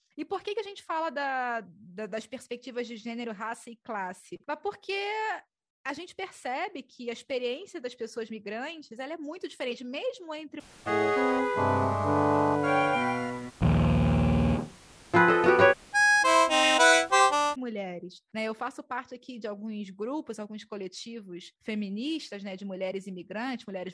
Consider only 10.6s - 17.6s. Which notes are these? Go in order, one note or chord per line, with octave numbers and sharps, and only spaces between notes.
A2 G#4 C#5 D#5 F#5
C4 B4
G2 C3 G#3 A3 D4
D3 B4
C#5 F5 G5 F6
B2
A#1 D#2
F3 C4 G#4 B4
A4 D#5
B3 F#4 G4
G4 B4 C#5
G#5
E4 C5
C4 D#4
E4 B4 F#5
G4 C5
D4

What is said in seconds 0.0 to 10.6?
E por que, que a gente fala da, da, das perspectivas de gênero, raça e classe? Mas porque a gente percebe que a experiência das pessoas migrantes ela é muito diferente, mesmo entre